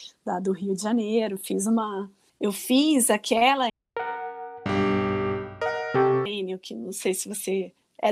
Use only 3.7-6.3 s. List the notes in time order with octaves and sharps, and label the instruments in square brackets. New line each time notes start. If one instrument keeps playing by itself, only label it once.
[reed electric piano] A#4 F#5
[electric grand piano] B1 G4 [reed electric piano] G2
[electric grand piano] A#4 [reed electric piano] D#5 F#5
[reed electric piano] C3 G4 C#6 [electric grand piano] A4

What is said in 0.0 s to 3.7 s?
da, do Rio de Janeiro, fiz uma. Eu fiz aquela,